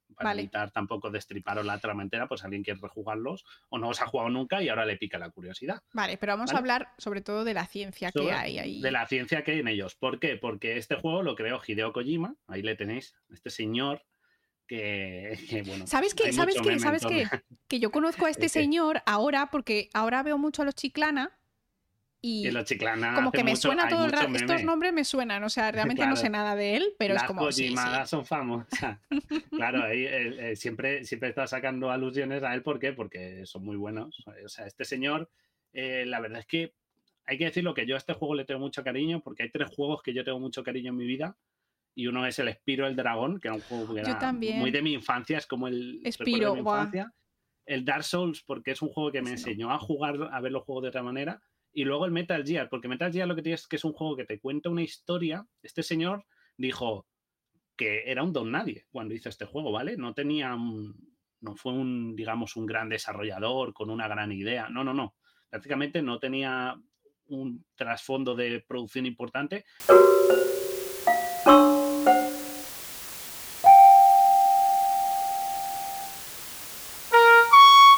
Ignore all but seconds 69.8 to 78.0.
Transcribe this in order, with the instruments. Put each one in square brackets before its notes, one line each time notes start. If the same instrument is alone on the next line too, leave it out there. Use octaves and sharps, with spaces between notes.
[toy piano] F#4 G4 A#4 B4 C#5
C5
F5
C#4 D4 C#5 C6 C#6 E6
C5 F#5
[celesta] F5 G5
[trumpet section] A#4
C#6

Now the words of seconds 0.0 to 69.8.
Para evitar tampoco destriparos la trama entera, pues alguien quiere rejugarlos o no os ha jugado nunca y ahora le pica la curiosidad. Vale, pero vamos a hablar sobre todo de la ciencia que hay ahí. De la ciencia que hay en ellos. ¿Por qué? Porque este juego lo creó Hideo Kojima, ahí le tenéis, este señor que, bueno. ¿Sabes qué? ¿Sabes qué? ¿Sabes qué? Que yo conozco a este señor ahora porque ahora veo mucho a los Chiclana y, los Chiclana como que me suena todo el rato. Estos nombres me suenan, o sea, realmente no sé nada de él, pero es como. Las sí, son famosas. claro, ahí, eh, siempre, siempre está sacando alusiones a él, ¿por qué? Porque son muy buenos. O sea, este señor, eh, la verdad es que hay que decirlo que yo a este juego le tengo mucho cariño, porque hay tres juegos que yo tengo mucho cariño en mi vida. Y uno es el Espiro el Dragón, que era un juego que era muy de mi infancia, es como el Espiro, El Dark Souls, porque es un juego que me enseñó a jugar, a ver los juegos de otra manera y luego el Metal Gear, porque Metal Gear lo que tiene es que es un juego que te cuenta una historia. Este señor dijo que era un don nadie cuando hizo este juego, ¿vale? No tenía, no fue un, digamos, un gran desarrollador con una gran idea. No, no, no. Prácticamente no tenía un trasfondo de producción importante